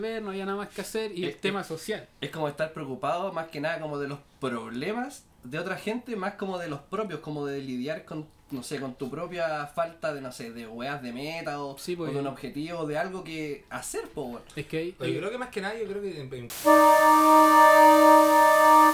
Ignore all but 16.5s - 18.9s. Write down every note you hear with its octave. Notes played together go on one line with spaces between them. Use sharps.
D#4 D5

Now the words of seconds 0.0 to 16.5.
ver, no había nada más que hacer y Eh, el tema social. Es como estar preocupado más que nada como de los problemas de otra gente, más como de los propios, como de lidiar con, no sé, con tu propia falta de, no sé, de weas de meta o, Sí, pues. o de un objetivo, de algo que hacer, po, weón. Es que hay- Pero yo creo que más que nada, yo creo que en, en